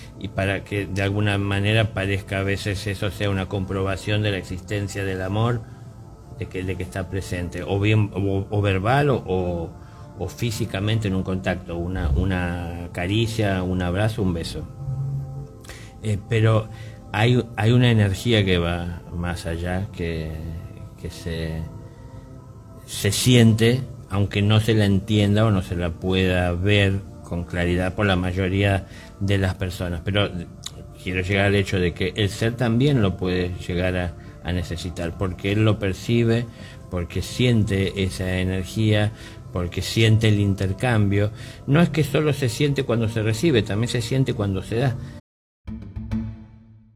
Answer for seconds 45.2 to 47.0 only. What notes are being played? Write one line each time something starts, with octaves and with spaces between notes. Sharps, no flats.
A2
G2
A2
A2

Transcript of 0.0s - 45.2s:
y para que de alguna manera parezca a veces eso sea una comprobación de la existencia del amor, de que, de que está presente, o bien o, verbal o, físicamente en un contacto, una, una caricia, un abrazo, un beso. Eh, pero hay, hay una energía que va más allá, que, que se se siente, aunque no se la entienda o no se la pueda ver con claridad por la mayoría de las personas. Pero quiero llegar al hecho de que el ser también lo puede llegar a, necesitar, porque él lo percibe, porque siente esa energía, porque siente el intercambio. No es que solo se siente cuando se recibe, también se siente cuando se da.